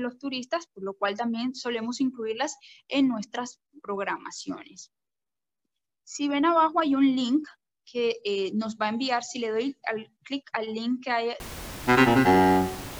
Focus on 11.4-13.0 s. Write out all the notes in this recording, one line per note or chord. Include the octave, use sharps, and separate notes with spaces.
B2
C3
A#2
C3
F#2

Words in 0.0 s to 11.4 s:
los turistas, por lo cual también solemos incluirlas en nuestras programaciones. Si ven abajo hay un link que eh, nos va a enviar, si le doy al clic al link que hay